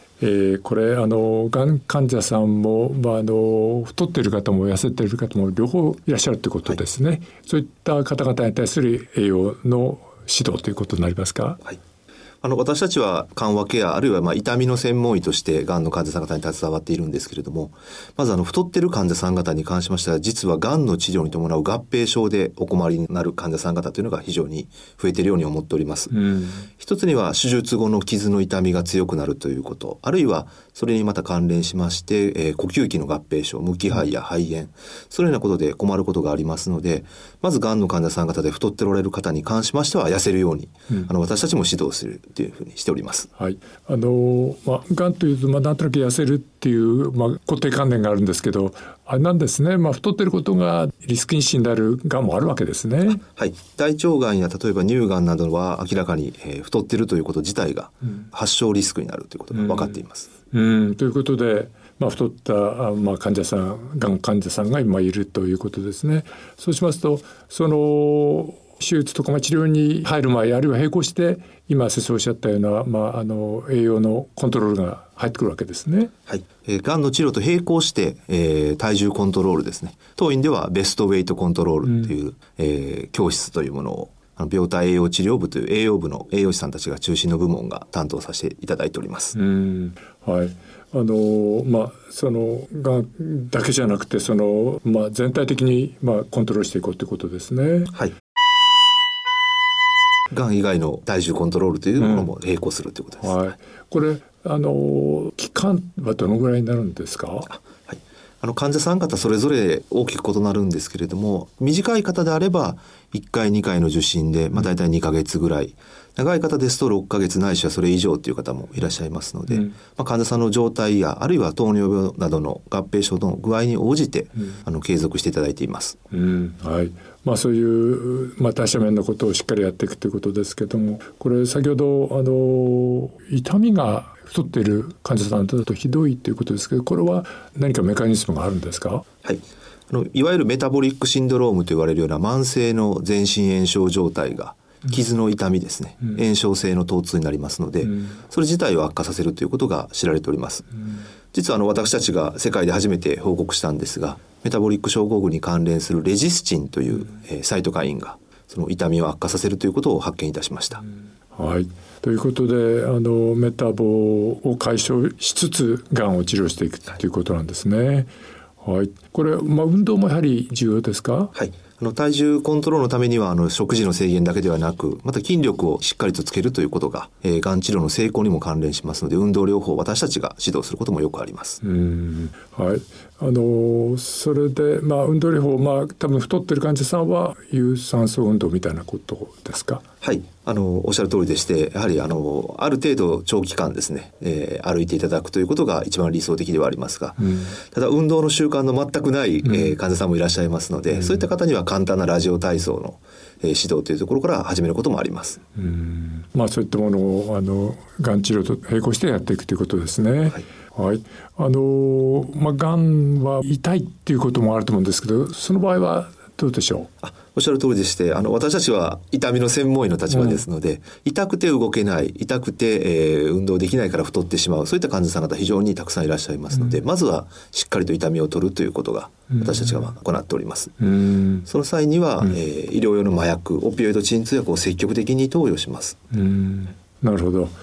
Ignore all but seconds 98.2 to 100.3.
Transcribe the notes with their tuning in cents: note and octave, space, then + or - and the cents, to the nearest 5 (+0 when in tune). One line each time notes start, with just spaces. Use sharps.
B5 -5
B5 +20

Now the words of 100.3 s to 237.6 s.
がん以外の体重コントロールというものも並行するということです。うん、はい。これあの期間はどのぐらいになるんですか？はい。あの患者さん方それぞれ大きく異なるんですけれども短い方であれば 1回2回の受診で、まあ、大体2か月ぐらい 長い方ですと6ヶ月ないしはそれ以上という方もいらっしゃいますので、うん、まあ、患者さんの状態やあるいは糖尿病などの合併症の具合に応じて、うん、あの継続していただいています。うん、はいまあ、そういう、まあ、代謝面のことをしっかりやっていくということですけどもこれ先ほどあの痛みが太っている患者さんだとひどいということですけどこれは何かメカニズムがあるんですか？はい。あのいわゆるメタボリックシンドロームと言われるような慢性の全身炎症状態が傷の痛みですね、うん、炎症性の疼痛になりますので、うん、それ自体を悪化させるということが知られております、うん、実はあの私たちが世界で初めて報告したんですがメタボリック症候群に関連するレジスチンという、えー、サイトカインがその痛みを悪化させるということを発見いたしました、はい。ということであのメタボを解消しつつがんを治療していくということなんですね。はい、これ、まあ、運動もやはり重要ですか？はい。あの体重コントロールのためにはあの食事の制限だけではなくまた筋力をしっかりとつけるということが、えー、がん治療の成功にも関連しますので運動療法を私たちが指導することもよくあります。うん。はい。あのそれで、まあ、運動療法、まあ、多分太ってる患者さんは有酸素運動みたいなことですか？はい。あのおっしゃる通りでしてやはりあのある程度長期間ですね、えー、歩いていただくということが一番理想的ではありますが、うん、ただ運動の習慣の全くない、えー、患者さんもいらっしゃいますので、うん、そういった方には簡単なラジオ体操の、えー、指導というところから始めることもあります。うんまあ、そういったものをあのがん治療と並行してやっていくということですね。はいはい、あのまあ、がんは痛いっていうこともあると思うんですけどその場合はどうでしょう？あおっしゃる通りでしてあの私たちは痛みの専門医の立場ですので、うん、痛くて動けない痛くて、えー、運動できないから太ってしまうそういった患者さん方非常にたくさんいらっしゃいますので、うん、まずはしっかりと痛みを取るということが私たちが行っております、うん、その際には、えー、医療用の麻薬オピオイド鎮痛薬を積極的に投与します、なるほど。